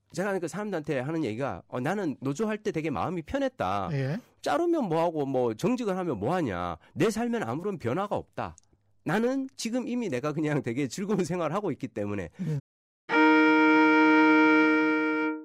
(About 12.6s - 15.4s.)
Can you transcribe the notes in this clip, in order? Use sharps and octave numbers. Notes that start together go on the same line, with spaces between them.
D#4 A#4